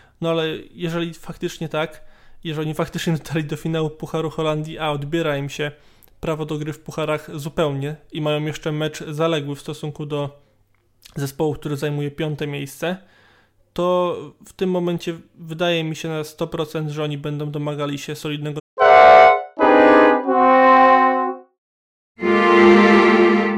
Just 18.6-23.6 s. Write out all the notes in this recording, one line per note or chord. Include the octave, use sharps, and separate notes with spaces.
G#4 A#4 C5 D5 E5 F#5
C4 D4 D#4 G4 G#4 B4
C4 F#4
G#3 A#3 F4 G4 A4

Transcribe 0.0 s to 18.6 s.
No ale jeżeli faktycznie tak, jeżeli oni faktycznie dotarli do finału Pucharu Holandii, a odbiera im się prawo do gry w pucharach zupełnie i mają jeszcze mecz zaległy w stosunku do zespołu, który zajmuje piąte miejsce, to w tym momencie wydaje mi się na 100%, że oni będą domagali się solidnego